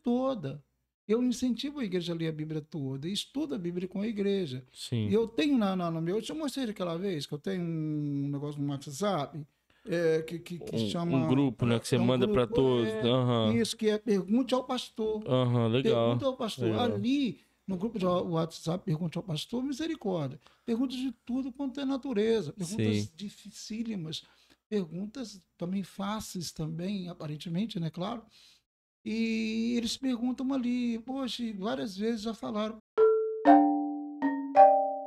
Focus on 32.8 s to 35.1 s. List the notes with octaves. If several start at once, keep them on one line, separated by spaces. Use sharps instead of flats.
A4
D4 C#5 F5 G5
C#4
D5 D#5 G5